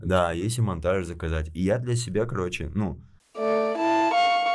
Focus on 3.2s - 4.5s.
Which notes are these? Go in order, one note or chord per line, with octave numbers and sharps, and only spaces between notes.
A3 D5
E4 A5
F5 C#6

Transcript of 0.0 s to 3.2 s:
будет? да, если монтаж заказать. И я для себя, короче, ну,